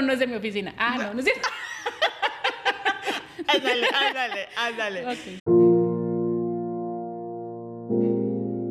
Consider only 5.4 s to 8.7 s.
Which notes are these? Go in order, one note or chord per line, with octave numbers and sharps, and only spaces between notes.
A#2 F3 A#3 F4
A#2 G#3 C4 G4 A#4